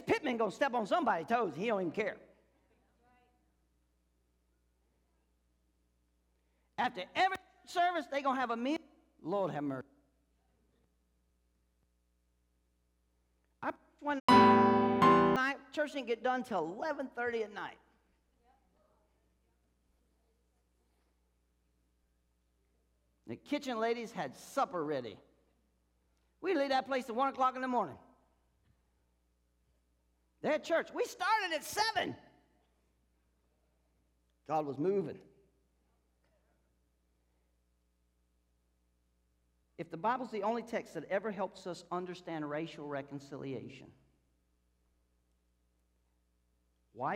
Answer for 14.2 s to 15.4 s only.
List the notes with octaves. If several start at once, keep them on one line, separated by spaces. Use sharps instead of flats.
A2 G3 B3 B5
E3 G3 B3 C6